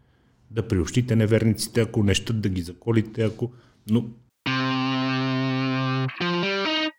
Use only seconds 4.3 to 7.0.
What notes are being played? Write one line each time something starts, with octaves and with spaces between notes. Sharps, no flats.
C3
F3
G3
D#4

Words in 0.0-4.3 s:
Да приобщите неверниците, ако не щат да ги заколите, ако... Но